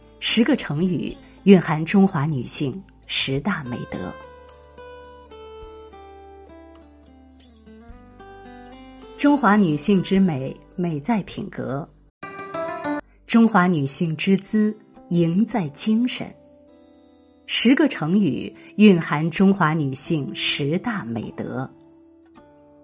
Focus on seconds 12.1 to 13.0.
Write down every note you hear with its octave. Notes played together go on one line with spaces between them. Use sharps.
G4
G4
E4
F4
D4